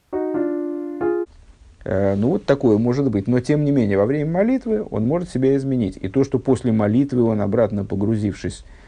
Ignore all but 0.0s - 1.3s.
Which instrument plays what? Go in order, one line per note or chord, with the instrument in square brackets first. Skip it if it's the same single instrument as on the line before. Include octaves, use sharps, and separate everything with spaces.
[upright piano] D#4 F#4
D4 F4
F4 G#4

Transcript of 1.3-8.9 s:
Э, ну, вот такое может быть. Но, тем не менее, во время молитвы он может себя изменить. И то, что после молитвы он, обратно погрузившись